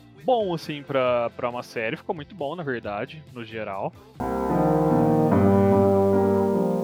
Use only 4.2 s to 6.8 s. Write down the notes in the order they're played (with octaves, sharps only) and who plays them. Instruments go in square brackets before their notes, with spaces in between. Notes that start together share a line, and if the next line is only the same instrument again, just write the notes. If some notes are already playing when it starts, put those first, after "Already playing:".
Already playing: [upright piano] C2 A#3 [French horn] C3
[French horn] D#3 [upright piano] F3
[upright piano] A#2
[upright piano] G2 [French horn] G3
[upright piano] G2
A#3
F3